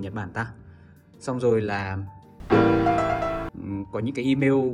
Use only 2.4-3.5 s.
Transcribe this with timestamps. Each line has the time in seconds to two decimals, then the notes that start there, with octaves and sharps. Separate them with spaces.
2.50 A1 A2 E3 G3 A#3
2.86 F5
2.98 E5
3.10 F5
3.22 E5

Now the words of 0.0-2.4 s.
nhật bản ta? Xong rồi là